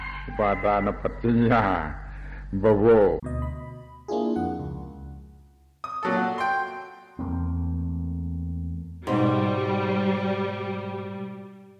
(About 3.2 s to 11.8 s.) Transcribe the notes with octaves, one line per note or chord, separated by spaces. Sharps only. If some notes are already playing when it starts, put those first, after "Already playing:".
D2 B2 D#5
B5
A#3 D4 E4 F4 G#4
F2 F#5
C#2
D#6
A#2 F#3 A4
F#4
G5 C6
E2 A3 A#3 C4
G#2 B2 G3